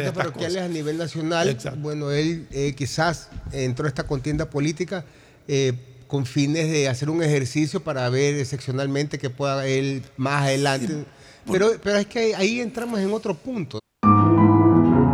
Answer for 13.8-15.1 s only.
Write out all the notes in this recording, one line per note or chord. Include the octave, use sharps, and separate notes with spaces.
G#2 D6
E3
G#2 B5
E3
E2
C#3 F#3